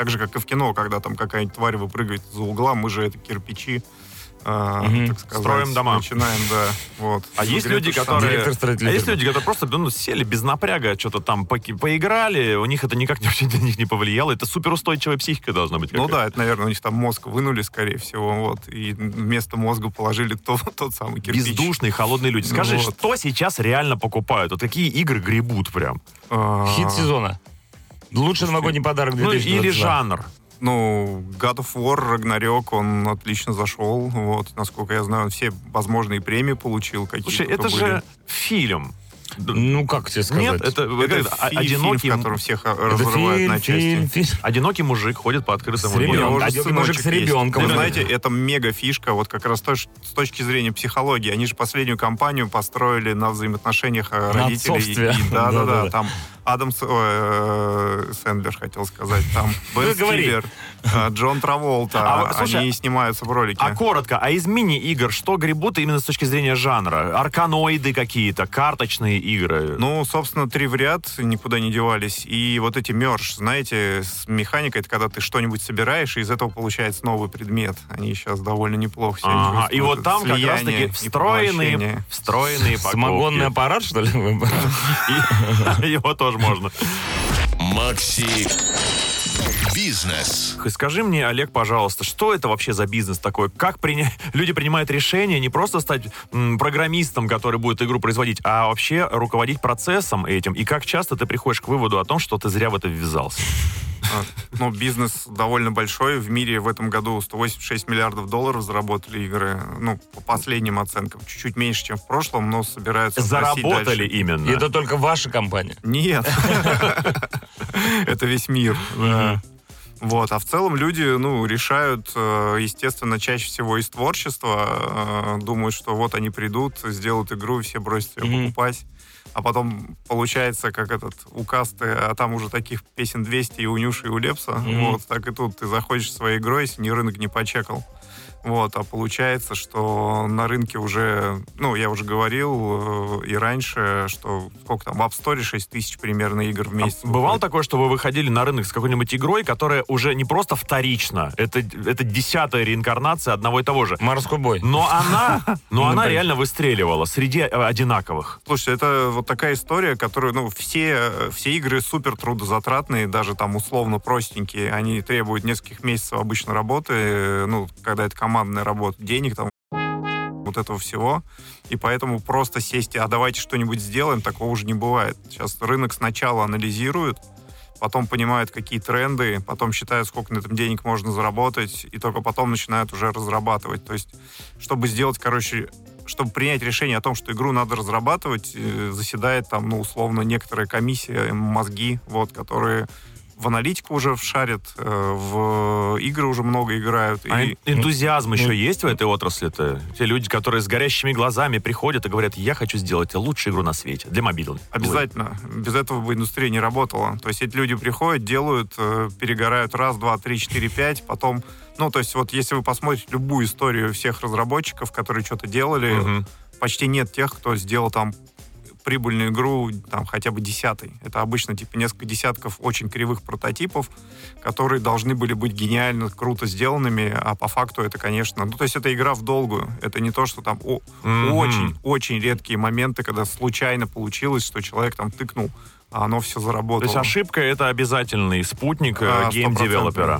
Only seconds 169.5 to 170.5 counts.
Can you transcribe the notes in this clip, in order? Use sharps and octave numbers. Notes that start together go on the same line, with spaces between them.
D#2 D#3 C4 G#4
G#4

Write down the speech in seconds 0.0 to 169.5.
Так же, как и в кино, когда там какая-нибудь тварь выпрыгивает за угла, мы же это кирпичи, Мгм. так сказать, Строим дома. Начинаем, да. Вот. А есть люди, которые... А есть люди, которые просто ну, сели без напряга, что-то там поки- поиграли, у них это никак вообще на них не повлияло. Это суперустойчивая психика должна быть. Ну да, это, наверное, у них там мозг вынули, скорее всего, вот, и вместо мозга положили то- тот самый кирпич. Бездушные, холодные люди. Скажи, Вот. что сейчас реально покупают? Вот какие игры гребут прям? А, Хит сезона. Лучший новогодний подарок Ну, 2022. или жанр. Ну, God of War, Рагнарёк, он отлично зашел. Вот, насколько я знаю, он все возможные премии получил. Какие Слушай, это были. же фильм. Ну, как тебе сказать? Нет, это, Это это фи- одинокий, фильм, в котором всех разрывают фильм, на части. фильм, фильм. одинокий мужик ходит по открытому С ребенком. миру. У него же Один сыночек мужик с есть. ребенком. Вы Да. знаете, это мега фишка, вот как раз точ- с точки зрения психологии. Они же последнюю кампанию построили на взаимоотношениях э, На родителей. отцовстве. И- Да, да, Да-да-да. да. Там Адам э, Сэндлер, хотел сказать. Там Ну, Бен. Стиллер, э, Джон Траволта. А, слушай, Они снимаются в ролике. А коротко, а из мини-игр что гребут именно с точки зрения жанра? Арканоиды какие-то, карточные игры? Ну, собственно, три в ряд никуда не девались. И вот эти мерж, знаете, с механикой, это когда ты что-нибудь собираешь, и из этого получается новый предмет. Они сейчас довольно неплохо себя Ага, чувствуют. и вот там как раз-таки встроенные, встроенные покупки. Самогонный аппарат, что ли? Его тоже можно. Макси Бизнес. Скажи мне, Олег, пожалуйста, что это вообще за бизнес такой? Как приня... люди принимают решение не просто стать м, программистом, который будет игру производить, а вообще руководить процессом этим? И как часто ты приходишь к выводу о том, что ты зря в это ввязался? А, Ну, бизнес довольно большой. В мире в этом году 186 миллиардов долларов заработали игры. Ну, по последним оценкам. Чуть-чуть меньше, чем в прошлом, но собираются Заработали именно. И это только ваша компания. Нет. Это весь мир. Вот, а в целом люди, ну, решают, э, естественно, чаще всего из творчества, э, думают, что вот они придут, сделают игру, и все бросят ее Мгм. покупать. А потом получается, как этот указ, ты, а там уже таких песен 200 и у Нюши, и у Лепса. Мгм. Вот, так и тут ты заходишь своей игрой, если ни рынок не почекал. Вот, а получается, что на рынке уже, ну, я уже говорил э, и раньше, что сколько там, в App Store 6 тысяч примерно игр в месяц. А Бывало такое, что вы выходили на рынок с какой-нибудь игрой, которая уже не просто вторична, это, это десятая реинкарнация одного и того же. Морской бой. Но она, но она реально выстреливала среди э, одинаковых. Слушайте, это вот такая история, которую, ну, все, все игры супер трудозатратные, даже там условно простенькие, они требуют нескольких месяцев обычно работы, э, ну, когда это командная работа, денег, там